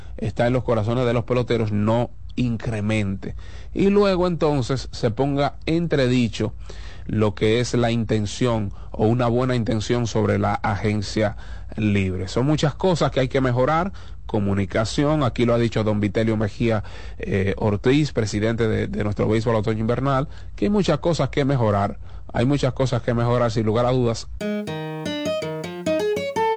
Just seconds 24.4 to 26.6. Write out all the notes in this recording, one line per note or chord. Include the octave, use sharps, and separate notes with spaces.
G#3
D#3
D4
D#5
D#3
F3
D#4
G#4
C#5
A4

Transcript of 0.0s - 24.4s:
está en los corazones de los peloteros no incremente. Y luego entonces se ponga entredicho lo que es la intención o una buena intención sobre la agencia libre. Son muchas cosas que hay que mejorar. Comunicación, aquí lo ha dicho don Vitelio Mejía eh, Ortiz, presidente de, de nuestro béisbol otoño invernal, que hay muchas cosas que mejorar. Hay muchas cosas que mejorar sin lugar a dudas,